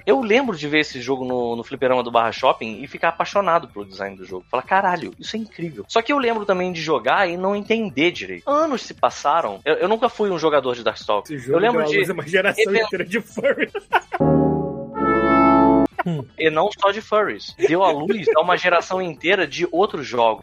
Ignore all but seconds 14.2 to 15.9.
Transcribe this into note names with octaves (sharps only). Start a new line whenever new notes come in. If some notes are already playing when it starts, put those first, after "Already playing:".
Already playing: D#2 C#3 F#3 C#4
C#2 C#3 E3 A3 C#4 A4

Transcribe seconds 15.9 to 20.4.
e não só de furries. Deu à luz a uma geração inteira de outros jogos.